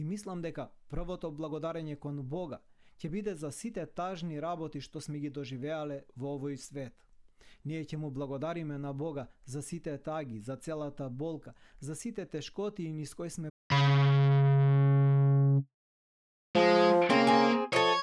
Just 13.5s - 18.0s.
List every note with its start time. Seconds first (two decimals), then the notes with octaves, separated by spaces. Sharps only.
13.71 C#3 B5
16.55 F3 G#3
17.10 C#3 A#3 C4
17.27 C4 G#4
17.73 F3 A4 C#5 D#5